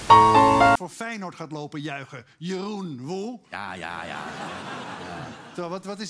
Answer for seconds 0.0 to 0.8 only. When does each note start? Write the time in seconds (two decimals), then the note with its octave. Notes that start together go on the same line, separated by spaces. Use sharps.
0.09 A2 A#5 C#6
0.34 C#4 A5 C6
0.60 F5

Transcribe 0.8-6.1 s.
voor Feyenoord gaat lopen juichen. Jeroen Woel. Ja, ja, ja. ja. wat, wat, is